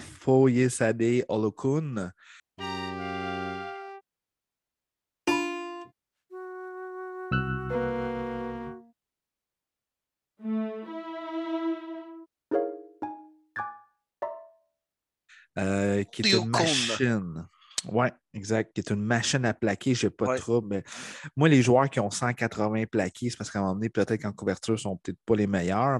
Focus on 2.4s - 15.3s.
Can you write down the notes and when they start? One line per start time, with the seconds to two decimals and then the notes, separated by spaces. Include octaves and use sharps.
2.60 F#2 G4 A#5
2.99 F5
5.28 D4 F4 B5
6.31 F#4
7.31 C2 E6 F#6
7.70 A#3 B4
10.41 A3
10.89 E4
12.51 D#4 E4 G#4 A#4 C#5 F5
13.02 D#4 G#5
13.56 G#5 D6 F#6 G#6 A6
14.22 D5 E5 A#5 C6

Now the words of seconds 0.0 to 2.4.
Foyesade Olokun,